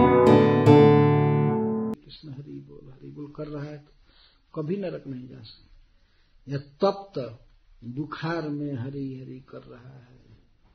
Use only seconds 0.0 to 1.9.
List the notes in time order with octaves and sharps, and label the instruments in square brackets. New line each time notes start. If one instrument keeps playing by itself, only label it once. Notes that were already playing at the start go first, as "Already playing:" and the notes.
Already playing: [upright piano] F#2 B2 D3 [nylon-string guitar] B3
[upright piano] A2 [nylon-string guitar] D3
[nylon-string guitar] D3
[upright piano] A2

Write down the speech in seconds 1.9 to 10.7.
कृष्ण हरि बोल हरि बोल कर रहा है तो कभी नरक नहीं जा सकता। या तप्त, बुखार में हरी हरी कर रहा है।